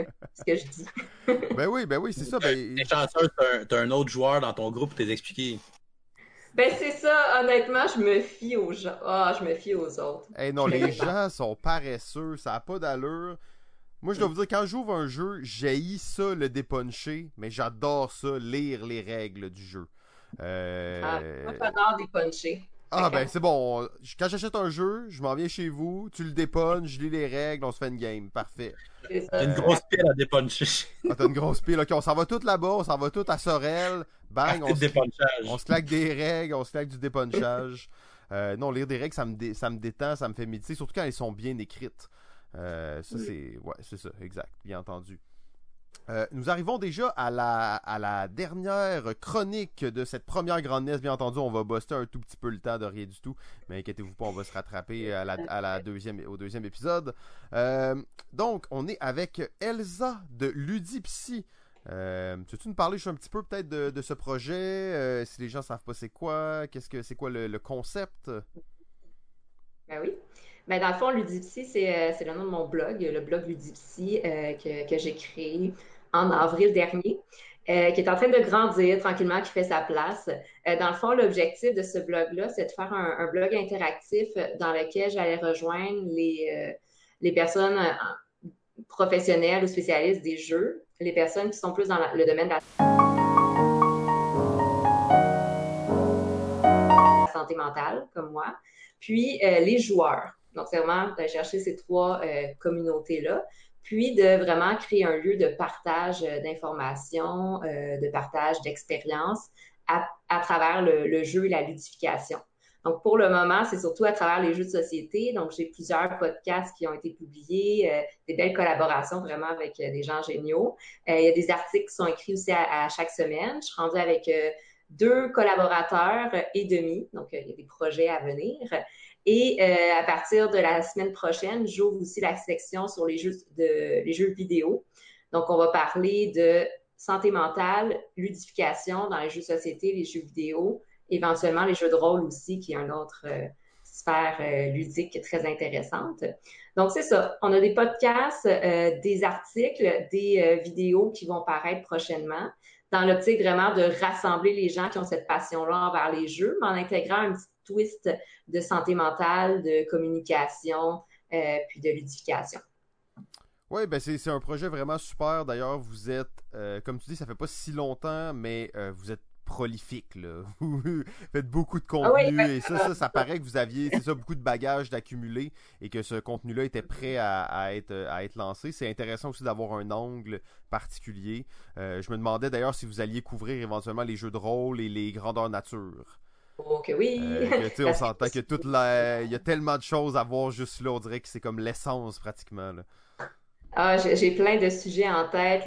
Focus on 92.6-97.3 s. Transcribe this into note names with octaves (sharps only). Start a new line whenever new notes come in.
G#2 D#3 A#3 C#4 G#5
C#6
A#5
C#6
D#2 D#3 A#3 D#4 A#5
C#6
A#5
G#1 F#2 C#3
A#5
G#5
F#2 D#3 F#3 D#4 F#5
F#1 F#2 C#3 G#3
F#2 F#3 D#4 F#5
A#5
C#6
A#5